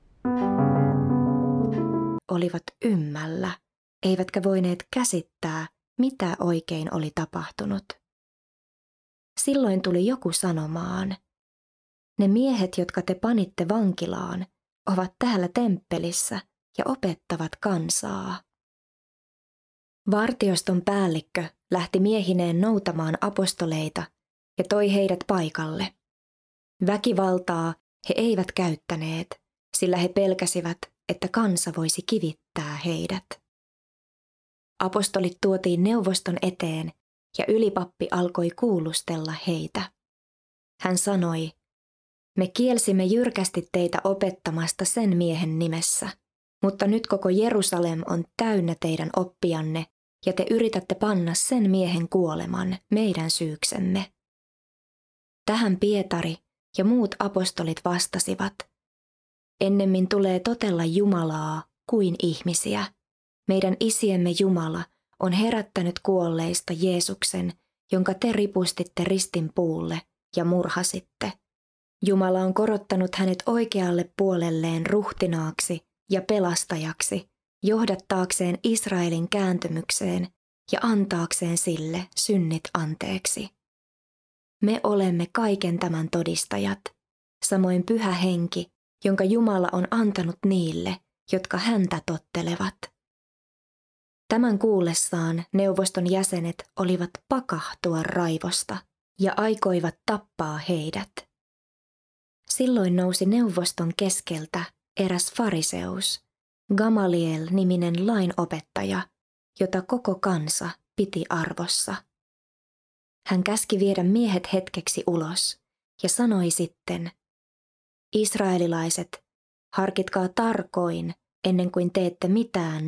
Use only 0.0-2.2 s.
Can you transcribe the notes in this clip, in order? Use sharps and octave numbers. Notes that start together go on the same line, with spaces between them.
B3
G3
C#3
C#3
C#3
B3
C#3
C#3
A3
E4
E4